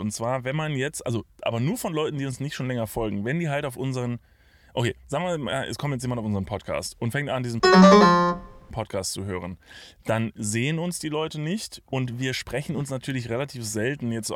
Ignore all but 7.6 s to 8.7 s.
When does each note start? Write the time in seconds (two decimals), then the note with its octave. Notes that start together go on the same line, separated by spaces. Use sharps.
7.63 F#4
7.73 F#3
7.82 D4
7.92 G#3
8.01 F3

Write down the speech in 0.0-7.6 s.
Und zwar, wenn man jetzt, also, aber nur von Leuten, die uns nicht schon länger folgen, wenn die halt auf unseren, okay, sagen wir mal, es kommt jetzt jemand auf unseren Podcast und fängt an, diesen